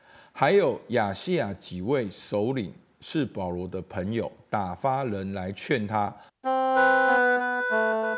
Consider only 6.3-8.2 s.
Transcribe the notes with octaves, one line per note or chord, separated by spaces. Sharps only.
C4
B4
B3
B4
A3
B4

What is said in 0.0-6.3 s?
还有亚细亚几位首领是保罗的朋友，打发人来劝他